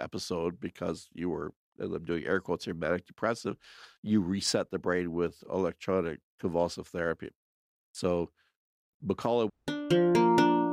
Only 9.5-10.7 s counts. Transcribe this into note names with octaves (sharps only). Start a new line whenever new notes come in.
D4
F3
A#3
D4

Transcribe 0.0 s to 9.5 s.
episode because you were, and I'm doing air quotes here, manic depressive, you reset the brain with electronic convulsive therapy. So McCullagh